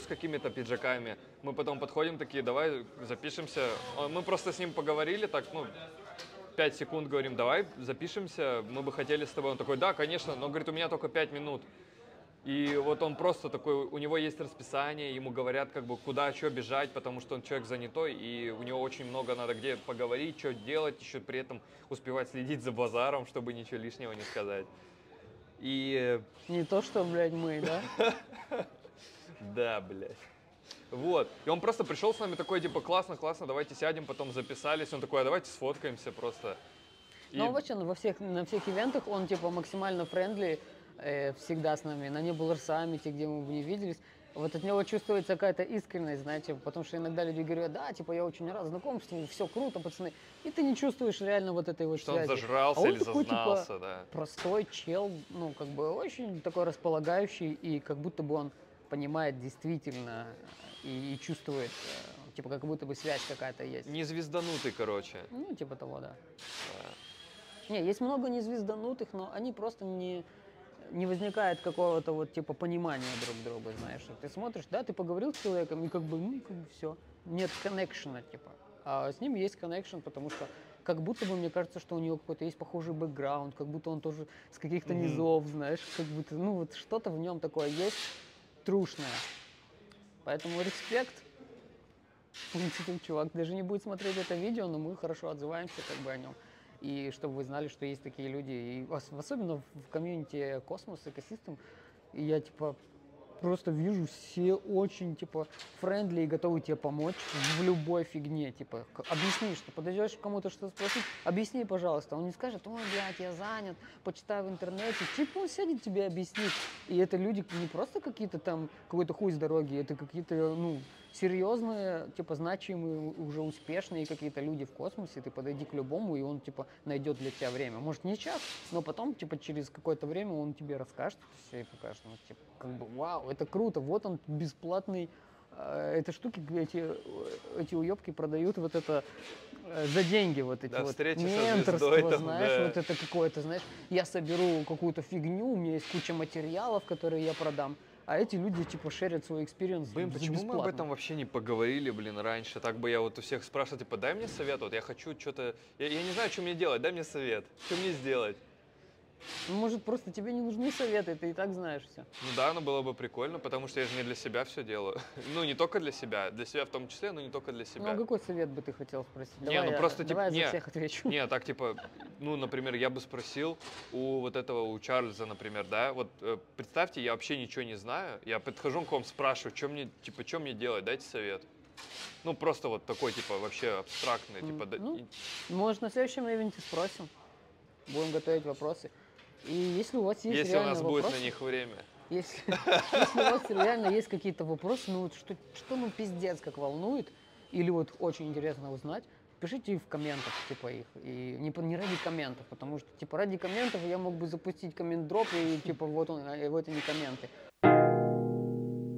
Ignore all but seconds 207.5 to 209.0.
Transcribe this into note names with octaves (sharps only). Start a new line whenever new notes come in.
B2 D#3 G#3 F4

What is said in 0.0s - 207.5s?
с какими-то пиджаками, мы потом подходим такие, давай запишемся, мы просто с ним поговорили так, ну, 5 секунд говорим, давай запишемся, мы бы хотели с тобой. Он такой, да, конечно, но, говорит, у меня только 5 минут. И вот он просто такой, у него есть расписание, ему говорят, как бы, куда, что бежать, потому что он человек занятой, и у него очень много надо где поговорить, что делать, еще при этом успевать следить за базаром, чтобы ничего лишнего не сказать. И... Не то, что, блядь, мы, да? Да, блядь. Вот. И он просто пришел с нами такой, типа, классно, классно, давайте сядем, потом записались. Он такой, а давайте сфоткаемся просто. И... Ну, вообще, во всех, на всех ивентах он, типа, максимально френдли, э, всегда с нами. На Небулар саммите, где мы бы не виделись. вот от него чувствуется какая-то искренность, знаете, потому что иногда люди говорят, да, типа, я очень рад знакомству, все круто, пацаны, и ты не чувствуешь реально вот этой вот Что связи. он зажрался А он или такой, типа, зазнался, да. простой чел, ну, как бы очень такой располагающий, и как будто бы он понимает действительно и, и чувствует, э, типа, как будто бы связь какая-то есть. Не звезданутый, короче. Ну, типа того, да. Да. Не, есть много незвезданутых, но они просто не, не возникает какого-то вот типа понимания друг друга, знаешь. Ты смотришь, да, ты поговорил с человеком, и как бы, ну, как бы все. Нет коннекшена, типа. А с ним есть коннекшн, потому что как будто бы мне кажется, что у него какой-то есть похожий бэкграунд, как будто он тоже с каких-то Мгм. низов, знаешь, как будто, ну, вот что-то в нем такое есть трушное. Поэтому респект. В принципе, чувак даже не будет смотреть это видео, но мы хорошо отзываемся как бы о нем. И чтобы вы знали, что есть такие люди, и ос- особенно в комьюнити космос, экосистем, и я типа просто вижу все очень типа friendly и готовы тебе помочь в любой фигне, типа объясни, что подойдешь к кому-то что спросить, объясни, пожалуйста, он не скажет, ой, блядь, я занят, почитай в интернете, типа он сядет тебе объяснит, и это люди не просто какие-то там какой-то хуй с дороги, это какие-то ну серьезные, типа значимые, уже успешные какие-то люди в космосе, ты подойди к любому, и он типа найдет для тебя время, может не час, но потом типа через какое-то время он тебе расскажет все и покажет, ну типа как бы вау, это круто, вот он бесплатный э, эти штуки, эти, эти уебки продают вот это э, за деньги, вот эти Да, вот менторство, звездой там, знаешь, да. вот это какое-то, знаешь, я соберу какую-то фигню, у меня есть куча материалов, которые я продам, а эти люди типа шерят свой experience Блин, почему мы об бесплатно. этом вообще не поговорили, блин, раньше? Так бы я вот у всех спрашивал, типа, дай мне совет, вот я хочу что-то... Я, я не знаю, что мне делать, дай мне совет. Что мне сделать? Ну, может, просто тебе не нужны советы, ты и так знаешь все. Ну да, оно было бы прикольно, потому что я же не для себя все делаю. Ну, не только для себя, для себя в том числе, но не только для Ну, себя. а какой совет бы ты хотел спросить? Не, Давай ну я- просто, типа, не. за всех отвечу. Не, так типа, ну, например, я бы спросил у вот этого, у Чарльза, например, да, вот э, представьте, я вообще ничего не знаю, я подхожу к вам, спрашиваю, что мне, типа, что мне делать, дайте совет. Ну, просто вот такой, типа, вообще абстрактный, типа, да- ну, и- Может, на следующем ивенте спросим. Будем готовить вопросы. И если у вас есть если у реально нас будет вопросы, на них время. Если, если у вас реально есть какие-то вопросы, ну вот что, что ну пиздец как волнует, или вот очень интересно узнать, пишите в комментах, типа их. И не, не ради комментов, потому что, типа, ради комментов я мог бы запустить коммент-дроп, и типа вот он, а вот они комменты.